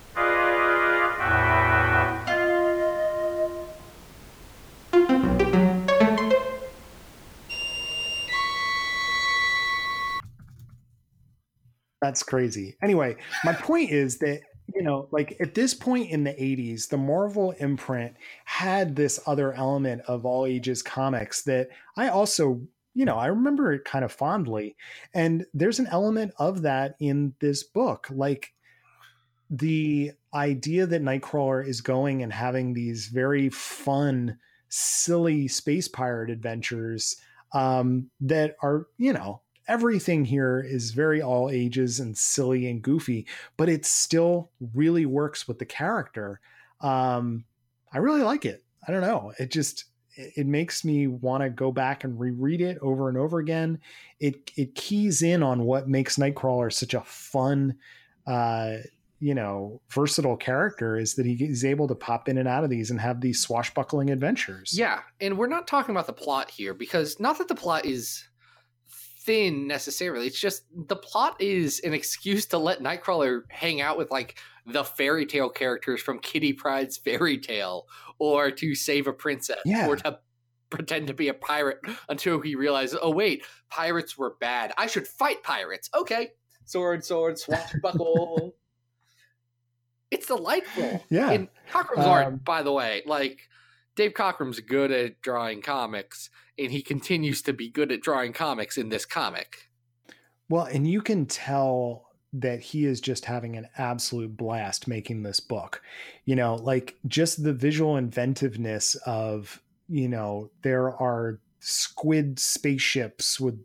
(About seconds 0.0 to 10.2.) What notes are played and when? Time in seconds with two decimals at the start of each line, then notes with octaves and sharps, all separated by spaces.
0.16 F4 G#4 B4 D5 D#5 F5
1.19 E2 A2 F#4 B4 E5 G5
2.27 F4 D#5
4.93 F4
5.09 C4
5.23 B1
5.39 G4
5.53 F#3
5.88 C#5
6.00 A3
6.18 C6
6.30 C5
7.50 F7
8.31 C#6 B6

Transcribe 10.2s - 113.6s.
That's crazy. Anyway, my point is that, you know, like at this point in the 80s, the Marvel imprint had this other element of all ages comics that I also, you know, I remember it kind of fondly. And there's an element of that in this book. Like the idea that Nightcrawler is going and having these very fun, silly space pirate adventures um, that are, you know, everything here is very all ages and silly and goofy, but it still really works with the character. Um, I really like it. I don't know. It just it makes me want to go back and reread it over and over again. It it keys in on what makes Nightcrawler such a fun, uh, you know, versatile character is that he, he's able to pop in and out of these and have these swashbuckling adventures. Yeah, and we're not talking about the plot here because not that the plot is thin necessarily. It's just the plot is an excuse to let Nightcrawler hang out with like the fairy tale characters from Kitty Pryde's fairy tale or to save a princess Yeah. or to pretend to be a pirate until he realizes, oh wait, pirates were bad. I should fight pirates. Okay. Sword, sword, swashbuckle. it's delightful. Yeah. And Cockrum's Um, art, by the way, like Dave Cockrum's good at drawing comics, and he continues to be good at drawing comics in this comic. Well, and you can tell that he is just having an absolute blast making this book. You know, like just the visual inventiveness of, you know, there are squid spaceships with